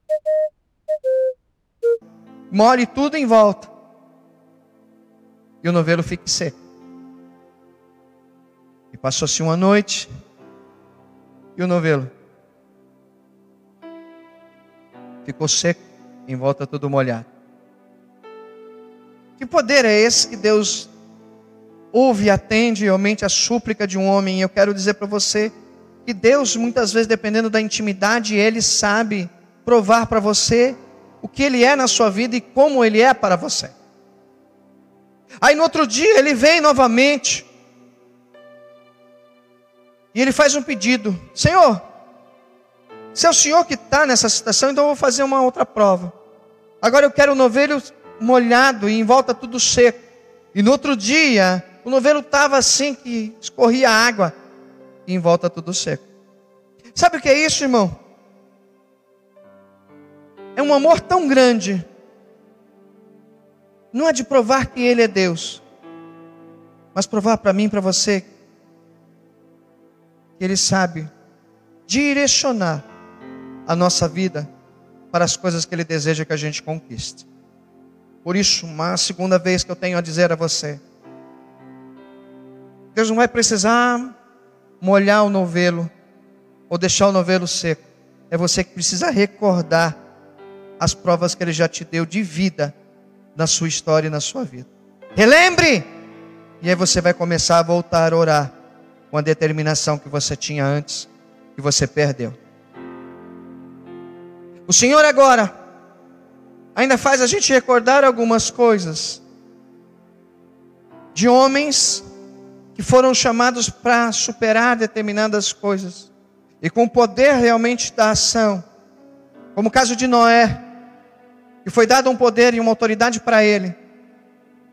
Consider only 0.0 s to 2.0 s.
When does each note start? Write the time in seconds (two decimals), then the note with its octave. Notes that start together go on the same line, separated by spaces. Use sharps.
0.10 D#5
0.26 D#5
0.89 D#5
1.04 C5
1.83 A#4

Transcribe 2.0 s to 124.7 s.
more tudo em volta e o novelo fique seco. E passou-se uma noite e o novelo ficou seco, em volta tudo molhado. Que poder é esse que Deus ouve e atende realmente a súplica de um homem? Eu quero dizer para você que Deus, muitas vezes, dependendo da intimidade, Ele sabe provar para você o que Ele é na sua vida e como Ele é para você. Aí no outro dia ele vem novamente. E ele faz um pedido: Senhor, se é o Senhor que está nessa situação, então eu vou fazer uma outra prova. Agora eu quero o novelo molhado e em volta tudo seco. E no outro dia, o novelo estava assim que escorria água e em volta tudo seco. Sabe o que é isso, irmão? É um amor tão grande não é de provar que Ele é Deus, mas provar para mim para você que Ele sabe direcionar a nossa vida para as coisas que Ele deseja que a gente conquiste. Por isso, uma segunda vez que eu tenho a dizer a você: Deus não vai precisar molhar o novelo ou deixar o novelo seco. É você que precisa recordar as provas que Ele já te deu de vida na sua história e na sua vida. Relembre! E aí você vai começar a voltar a orar com a determinação que você tinha antes, que você perdeu. O Senhor agora ainda faz a gente recordar algumas coisas de homens que foram chamados para superar determinadas coisas e com o poder realmente da ação, como o caso de Noé, e foi dado um poder e uma autoridade para ele,